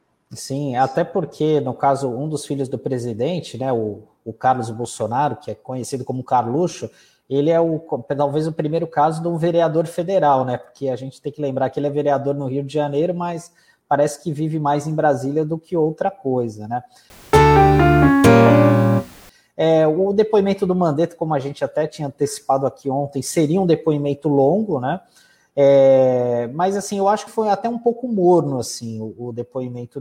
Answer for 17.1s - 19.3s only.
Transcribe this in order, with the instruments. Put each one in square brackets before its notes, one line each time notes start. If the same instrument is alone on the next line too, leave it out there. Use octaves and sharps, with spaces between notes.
[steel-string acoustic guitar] D2 D3 A3 D4 [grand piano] A4
[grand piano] G4
F4
C#4
[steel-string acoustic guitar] A#2 G3 C#4 [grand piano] A#3
[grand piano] D4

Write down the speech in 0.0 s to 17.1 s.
Sim, até porque, no caso, um dos filhos do presidente, né, o, o Carlos Bolsonaro, que é conhecido como Carluxo, ele é o talvez o primeiro caso de um vereador federal, né? Porque a gente tem que lembrar que ele é vereador no Rio de Janeiro, mas parece que vive mais em Brasília do que outra coisa, né?